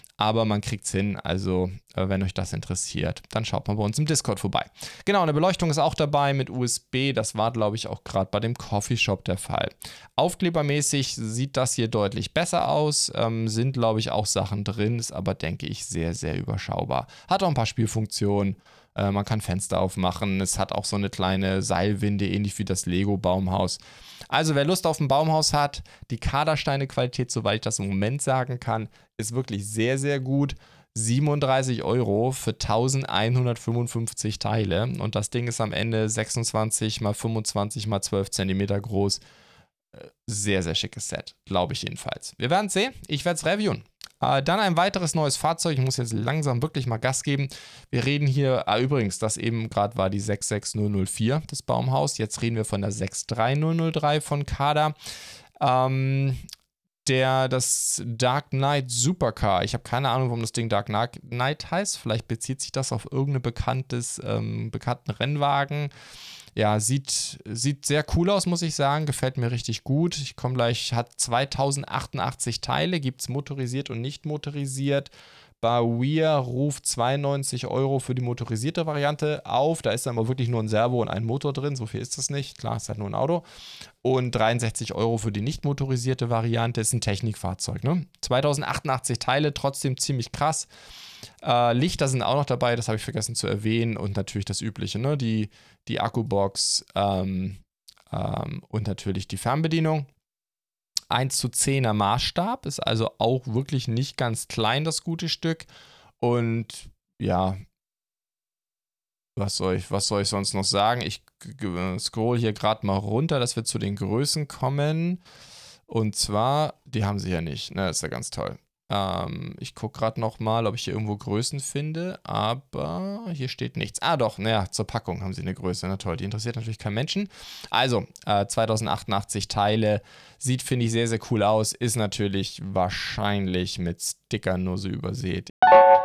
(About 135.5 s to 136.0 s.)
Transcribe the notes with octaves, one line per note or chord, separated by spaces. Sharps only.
C#5 F#5 A5